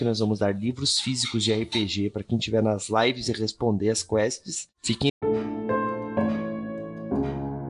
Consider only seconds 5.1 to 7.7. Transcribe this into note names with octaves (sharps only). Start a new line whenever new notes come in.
A#1 A2 A4
C5
A1 A2 C#5
C#2 C#3